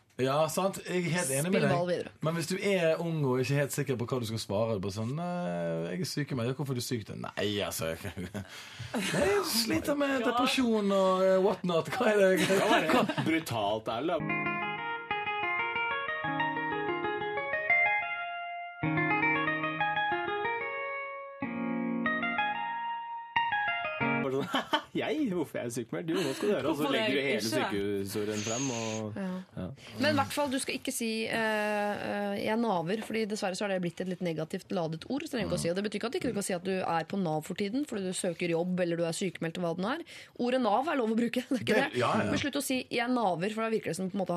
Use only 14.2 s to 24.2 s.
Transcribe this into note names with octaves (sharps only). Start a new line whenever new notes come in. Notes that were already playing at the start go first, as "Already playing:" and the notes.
Already playing: D#3 G#3 C#4
F4
F4
G#4
A#4
G#4
G#4
F4
A#4
A#4
C#5
D#5
D#3 C#4 G#5
A#5
A#4
G#4
F4
G#4
G#4
C#5
D#5
F5
G#5
F5
D#3 C#4
F4
G#4
A#4
C#5
D#5
D#5
G#5
G#5
F4
G#4
A#4
C#5
F3 A#3 C#4
D#5
F5
G#5
A#5
A#5
G#5
F5
D#5
C#3 A#3 C#4 A#4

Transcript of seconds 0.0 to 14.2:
Ja, sant? Jeg er helt enig med deg. videre. Men hvis du er ung og ikke helt sikker på hva du skal svare på sånn jeg er sykemeldt. Ja, Hvorfor er du syk? Nei, altså jeg, jeg sliter med depresjon og eh, whatnot. Hva er det? Hva er det? brutalt ærlig.